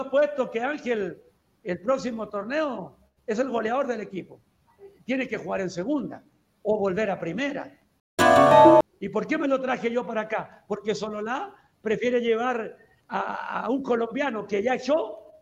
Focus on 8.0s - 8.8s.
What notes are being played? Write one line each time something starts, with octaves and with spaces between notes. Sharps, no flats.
B3 D4 E4 F4
C#3 C#6
D#5 A5
E4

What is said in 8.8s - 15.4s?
¿Y por qué me lo traje yo para acá? Porque Sololá prefiere llevar a, un colombiano que ya echó.